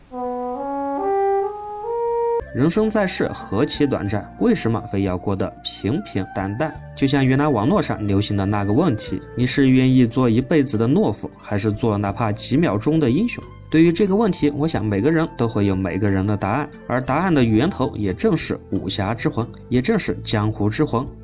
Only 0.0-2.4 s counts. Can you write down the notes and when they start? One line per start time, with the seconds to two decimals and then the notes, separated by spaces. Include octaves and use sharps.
0.12 B3
0.56 C#4
0.99 G4
1.42 G#4
1.84 A#4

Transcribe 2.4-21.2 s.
人生在世何其短暂，为什么非要过得平平淡淡？就像原来网络上流行的那个问题：你是愿意做一辈子的懦夫，还是做哪怕几秒钟的英雄？对于这个问题，我想每个人都会有每个人的答案，而答案的源头也正是武侠之魂，也正是江湖之魂。